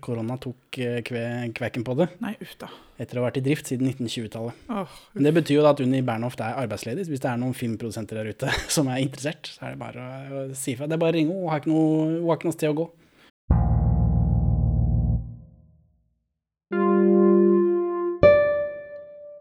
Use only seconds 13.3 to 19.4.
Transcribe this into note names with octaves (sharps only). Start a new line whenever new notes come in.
A#1 D#2 A2 F3
G3 F4
D5